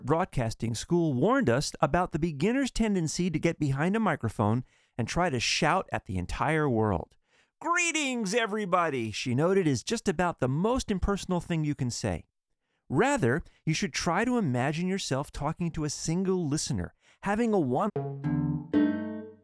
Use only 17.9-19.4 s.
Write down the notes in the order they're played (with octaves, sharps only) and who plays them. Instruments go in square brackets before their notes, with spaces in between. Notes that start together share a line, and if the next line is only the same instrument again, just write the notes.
[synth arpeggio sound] C#3
[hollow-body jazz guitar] E2 D3
[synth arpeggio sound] G2 [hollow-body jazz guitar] A3 D#4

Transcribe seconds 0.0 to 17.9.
broadcasting school warned us about the beginner's tendency to get behind a microphone and try to shout at the entire world. Greetings, everybody, she noted, is just about the most impersonal thing you can say. Rather, you should try to imagine yourself talking to a single listener, having a one